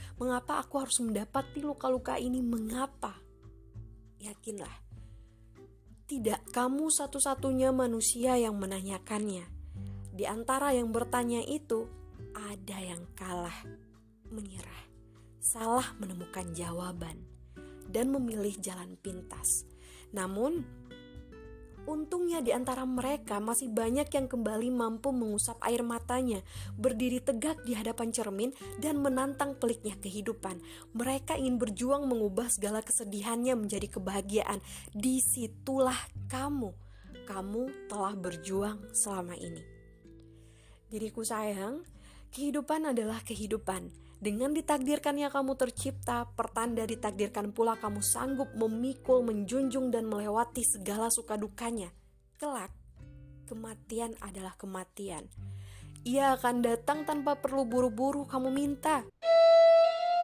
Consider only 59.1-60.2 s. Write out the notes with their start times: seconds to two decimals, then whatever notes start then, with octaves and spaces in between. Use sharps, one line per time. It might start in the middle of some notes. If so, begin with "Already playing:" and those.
59.23 E5
59.84 F5